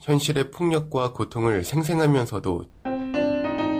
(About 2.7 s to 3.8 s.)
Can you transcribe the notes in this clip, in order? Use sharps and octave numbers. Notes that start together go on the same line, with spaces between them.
C4
D4
D#4
D#4